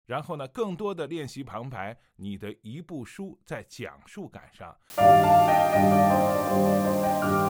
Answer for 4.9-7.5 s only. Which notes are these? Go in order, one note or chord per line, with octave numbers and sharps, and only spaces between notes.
G2 D#3 G3 D5 F5
F5 A5
D#5 G5
G2 D#3 G3 D#5 G5
D5 F5
C5 D#5
D5
G2 D#3 G3 C5
D5
C5 D#5
D#5 G5
G2 D#3 G3 D6 F6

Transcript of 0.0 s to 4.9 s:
然后呢，更多的练习旁白，你的一部书在讲述感上